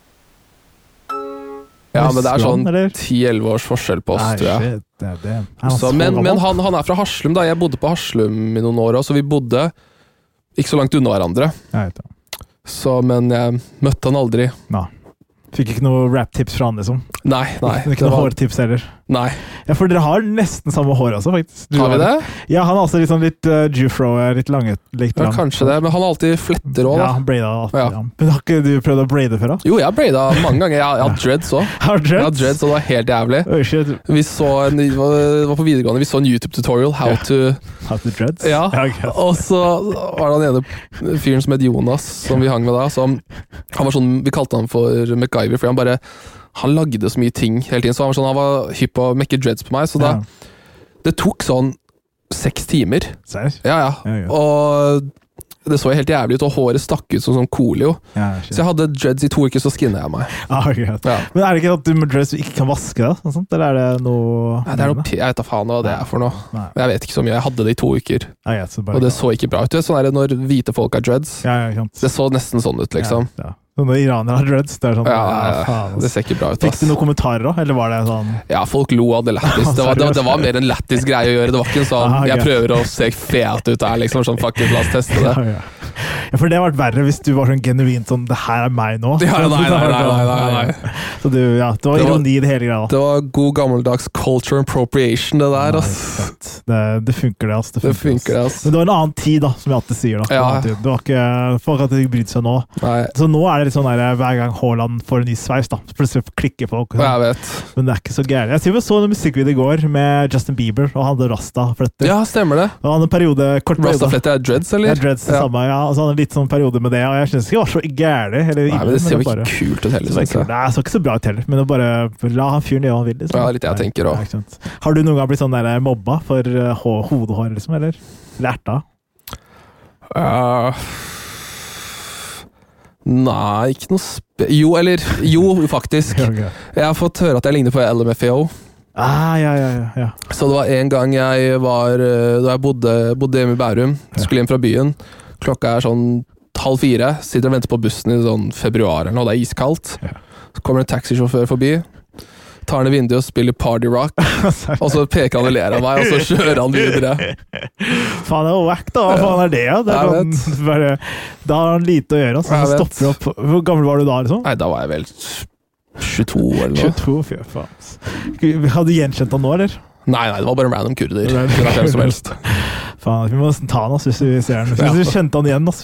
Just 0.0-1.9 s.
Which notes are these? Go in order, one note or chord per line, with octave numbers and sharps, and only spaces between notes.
C#4 G#4 E6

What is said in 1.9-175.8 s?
Ja, men det er sånn ti-elleve 10-11 års forskjell på oss, Nei, tror jeg. shit, det det. Han Så, men men han, han er fra Haslum, da. Jeg bodde på Haslum i noen år òg, så vi bodde ikke så langt unna hverandre. Jeg vet det. Så, men jeg møtte han aldri. Nei. Fikk ikke noe rap-tips fra han, liksom? Nei, nei. Ikke det noe var, hårtips heller? Nei. Ja, for dere har nesten samme hår også, faktisk. Du Har vi det? Ja, han er også sånn litt uh, jufro, eh, litt lange. Litt Ja, kanskje det, men han har alltid fletter òg, Ja, braida alltid. Ja. Ja. Men har ikke du prøvd å braide før, da? Jo, jeg har braida mange ganger. Jeg jeg har dreads òg. dreads? Jeg har dreads, og det var helt jævlig. Oi, shit. Vi så en, det var på videregående, vi så en YouTube-tutorial. How yeah. to How to dreads? Ja. Og så var det den ene fyren som het Jonas, som vi hang med da. Som, han var sånn, Vi kalte han for MacGyver, fordi han bare Han lagde så mye ting hele tiden. Så han var sånn, han var hypp på å mekke dreads på meg, så da Ja. Det tok sånn seks timer. Seriøst? Ja, ja. Ja, ja. Og det så helt jævlig ut, og håret stakk ut som sånn Coolio. Ja, Så jeg hadde dreads i to uker, så skinna jeg meg. ah, greit. Ja. Men er det ikke at du med dreads ikke kan vaske det? Sånn, eller er det noe Nei, det er noe, jeg vet da faen hva det er for noe. Nei. Jeg vet ikke så mye. Jeg hadde det i to uker, Ja, greit, og det så ikke bra ut. Sånn er der, når hvite folk har dreads, ja, ja, det så nesten sånn ut, liksom. Ja, ja. Når iranere har dreads, det er sånn Ja, ja, faen, Det ser ikke bra ut. Fikk du noen kommentarer òg, eller var det sånn Ja, folk lo av det lættis. Det, var- det, det var mer en lættis greie å gjøre. Det var ikke en sånn Ah, jeg prøver å se fet ut her, liksom. Sånn fuck it, la oss teste det. ja. ja, for det hadde vært verre hvis du var sånn genuint sånn 'Det her er meg nå'. Ja, nei, nei, nei, nei, nei, nei. Så du, ja, det var ironi i det hele greia. Det var god gammeldags culture appropriation, det der, ass. Det, det funker, det. ass. Det funker, ass. det, ass. Men det var en annen tid, da, som jeg alltid sier. da. Det var Ja. Det var ikke, Folk hadde ikke brydd seg nå. Nei, Så nå er det litt sånn der, hver gang Haaland får en ny sveis, da, plutselig klikker folk. jeg vet. Men det er ikke så gærent. Jeg tror vi så en musikkvideo i går med Justin Bieber, og han hadde rasta-fletter. Ja, stemmer det. Og han hadde en periode, kort periode. Rastafletter er dreads, eller? Ja, dreads det Ja. samme, ja. Og litt sånn periode med det, og jeg syns ikke det var så gæren. Nei, men det ser jo ikke kult ut heller, er jeg. Nei, det så ikke så bra ut heller, men å bare la han fyren gjøre hva han vil. Liksom. Ja, litt jeg tenker også. Har du noen gang blitt sånn der mobba for uh, hodehår, liksom? Eller? lært av? Uh, nei, ikke noe spe... Jo, eller Jo, faktisk. Jeg har fått høre at jeg ligner på LMFAO. Ah, ja, ja, ja. Så det var en gang jeg var eh, Da jeg bodde, bodde hjemme i Bærum, skulle hjem fra byen. Klokka er sånn halv fire. Sitter og venter på bussen i sånn februar eller noe, det er iskaldt. Ja. Så kommer det en taxisjåfør forbi. Tar ned vinduet og spiller party rock. Og så peker han og ler av meg, og så kjører han videre. Faen, det er wack, da. Hva faen er det? Ja? det er sånn, bare, da har han lite å gjøre. Altså. Så stopper opp. Hvor gammel var du da? liksom? Nei, da var jeg vel 22 eller noe. 22? Fy faen. Hadde du gjenkjent han nå, eller? Nei, nei, det var bare en random kurder. Er- hvem som helst. Faen, Vi må ta han ass, hvis vi ser han. Hvis vi kjente han igjen, ass.